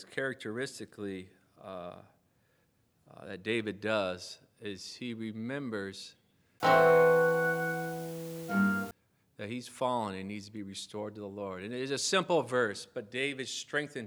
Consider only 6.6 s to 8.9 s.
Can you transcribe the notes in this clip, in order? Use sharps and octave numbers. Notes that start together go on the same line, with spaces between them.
E3 A3 C4 F#4 F#5
G2 A#3 F5